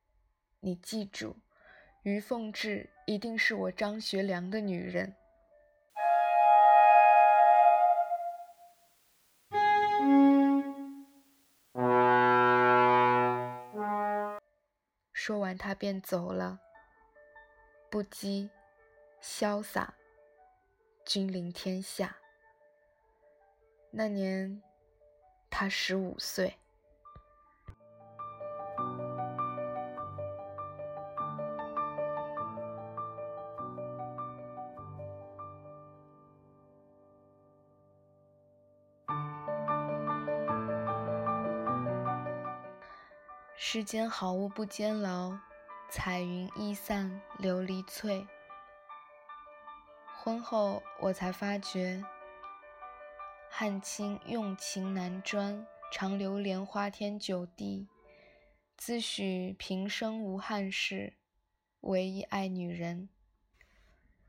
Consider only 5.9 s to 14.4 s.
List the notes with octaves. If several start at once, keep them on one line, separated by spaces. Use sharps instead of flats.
D#5 F5 G#5
G#4
C#4
B2
G#3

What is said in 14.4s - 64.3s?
说完，他便走了。不羁、潇洒，君临天下。那年，他十五岁。世间好物不坚牢，彩云易散琉璃脆。婚后我才发觉，汉卿用情难专，常流连花天酒地，自诩平生无憾事，唯一爱女人。